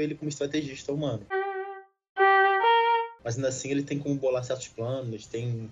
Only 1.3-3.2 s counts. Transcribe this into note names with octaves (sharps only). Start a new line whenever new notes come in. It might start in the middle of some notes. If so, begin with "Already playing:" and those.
Already playing: G4
G4
A#4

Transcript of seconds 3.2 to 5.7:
mas ainda assim ele tem como bolar certos planos, tem